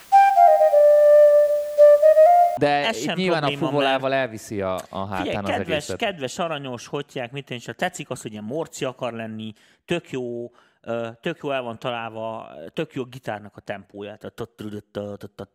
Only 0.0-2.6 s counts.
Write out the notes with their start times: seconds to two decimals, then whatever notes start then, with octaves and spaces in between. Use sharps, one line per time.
0.12 G5
0.36 F5
0.48 D#5
0.59 D#5
0.72 D5
1.78 D5
2.02 D#5
2.16 D#5
2.26 F5